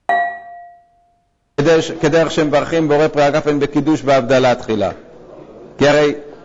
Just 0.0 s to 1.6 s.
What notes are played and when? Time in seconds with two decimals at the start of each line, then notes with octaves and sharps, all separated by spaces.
0.09 F5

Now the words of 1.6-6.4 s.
כדרך שמברכים בורא פרי הגפן בקידוש והבדלה תחילה. כי הרי